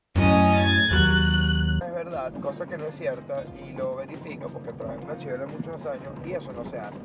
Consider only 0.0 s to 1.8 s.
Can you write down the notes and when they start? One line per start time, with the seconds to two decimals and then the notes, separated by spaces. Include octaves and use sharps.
0.16 F#2 A2 F#3 C#4 D#5
0.55 G#6 A6
0.91 D#2 F#3 F#6